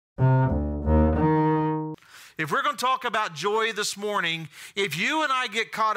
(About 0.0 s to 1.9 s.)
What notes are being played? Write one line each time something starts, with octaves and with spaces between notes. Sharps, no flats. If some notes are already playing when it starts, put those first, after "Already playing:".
C3
D2
D#2
D#3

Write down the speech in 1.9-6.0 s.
If we're going to talk about joy this morning, if you and I get caught